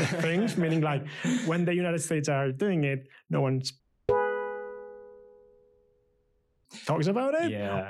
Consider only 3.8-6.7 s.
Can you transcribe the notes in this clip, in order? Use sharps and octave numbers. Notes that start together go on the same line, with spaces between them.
G#4 B4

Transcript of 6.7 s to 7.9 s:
talks about it. Yeah.